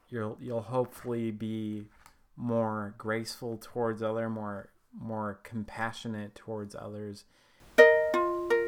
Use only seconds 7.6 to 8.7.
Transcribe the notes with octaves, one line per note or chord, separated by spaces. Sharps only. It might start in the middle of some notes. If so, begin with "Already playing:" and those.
A#4 D#5
F4
A#4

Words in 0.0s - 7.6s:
You'll you'll hopefully be more graceful towards other, more more compassionate towards others,